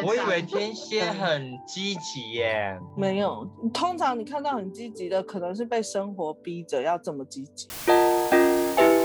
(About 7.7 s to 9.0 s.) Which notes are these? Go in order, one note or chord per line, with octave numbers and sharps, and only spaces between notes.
F4 A#4 D#5 F#5 A5
C#4 F4 A#4 D#5 G5
E4 G4 B4 E5 G#5